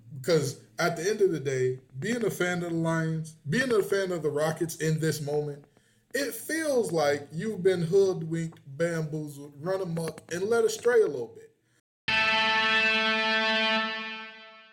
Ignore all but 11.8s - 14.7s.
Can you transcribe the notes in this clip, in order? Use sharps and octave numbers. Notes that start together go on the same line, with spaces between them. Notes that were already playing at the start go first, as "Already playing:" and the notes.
A3 A4